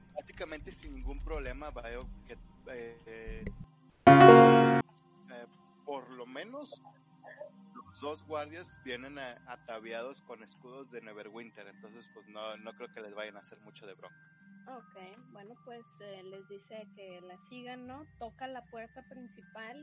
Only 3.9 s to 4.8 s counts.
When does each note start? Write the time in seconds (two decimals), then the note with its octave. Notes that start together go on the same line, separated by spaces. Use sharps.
4.07 C#3 F4
4.20 F#4
4.28 A#3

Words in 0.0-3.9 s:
Básicamente sin ningún problema, veo que eh,